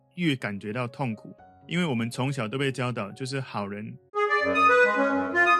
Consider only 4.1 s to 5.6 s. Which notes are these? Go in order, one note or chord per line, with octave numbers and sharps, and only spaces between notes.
G#4
D5
F#2
D#6
B4
G#3
C#4
F#2
F4
D#6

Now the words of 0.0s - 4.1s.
越感觉到痛苦。因为我们从小都被教导，就是好人